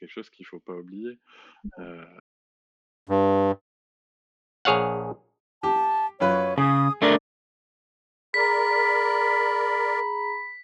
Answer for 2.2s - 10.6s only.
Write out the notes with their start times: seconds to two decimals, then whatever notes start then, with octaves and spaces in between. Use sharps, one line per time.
3.09 G2
4.65 A#1 G#4 C#5 F5 F#5
5.63 G4 A5
6.20 F#2 F4 B4 C#5
6.58 C#3 G#4 D#6
7.02 A3 D4 A#4 D5
8.34 G#4 A#4 D5 A#5 B5 B6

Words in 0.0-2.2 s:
quelque chose qu'il ne faut pas oublier. Euh,